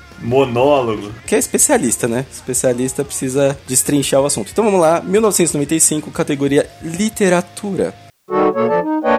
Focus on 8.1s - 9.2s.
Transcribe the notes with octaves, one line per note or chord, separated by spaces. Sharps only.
D#3 G3 F#4 A4
B2 A#3 A4 C#5
F2 F3 A4 D5 A5
D#4
A#3 D4 B4 C#5 D#5 G5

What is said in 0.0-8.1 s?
Monólogo. Que é especialista, né? Especialista precisa destrinchar o assunto. Então vamos lá, 1995, categoria literatura.